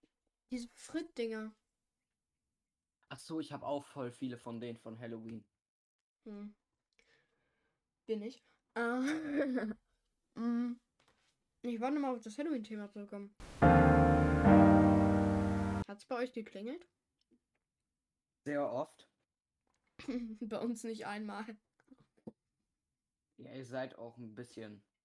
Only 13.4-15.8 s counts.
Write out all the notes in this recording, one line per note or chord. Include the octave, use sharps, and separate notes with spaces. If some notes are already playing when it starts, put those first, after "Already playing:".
D#2 D3 F3 C4 F4
G2 D#3 G3 A#3 D#4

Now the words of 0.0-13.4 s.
Diese Frittdinger. Ach so, ich habe auch voll viele von denen von Halloween. Hm. Bin ich. Äh, mm, ich wollte mal auf das Halloween-Thema zurückkommen.